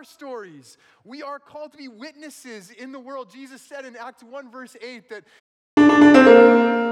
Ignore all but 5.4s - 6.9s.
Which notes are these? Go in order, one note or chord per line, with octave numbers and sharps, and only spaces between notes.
D4
D4
D4
C4
A#3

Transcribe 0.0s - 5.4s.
stories. We are called to be witnesses in the world. Jesus said in Acts 1, verse 8, that,